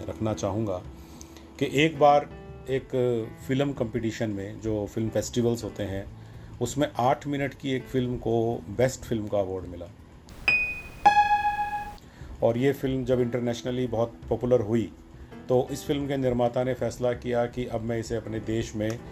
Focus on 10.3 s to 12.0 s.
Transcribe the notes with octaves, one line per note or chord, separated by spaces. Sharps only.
D#7
G#5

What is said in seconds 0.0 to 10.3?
रखना चाहूँगा कि एक बार एक फ़िल्म कंपटीशन में जो फ़िल्म फेस्टिवल्स होते हैं, उसमें आठ मिनट की एक फ़िल्म को बेस्ट फ़िल्म का अवार्ड मिला।